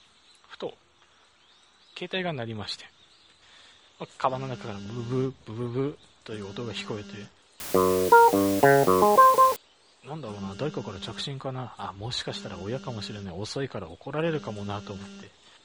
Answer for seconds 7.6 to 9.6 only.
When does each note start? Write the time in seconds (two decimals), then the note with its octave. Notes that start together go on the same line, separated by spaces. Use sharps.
7.74 F#2
8.12 A#4
8.33 G2
8.63 C#3
8.87 F#2
9.02 G#3
9.18 C5
9.38 C5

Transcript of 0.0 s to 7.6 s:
ふと、携帯が鳴りまして、ま、カバンの中からブブブブブという音が聞こえて、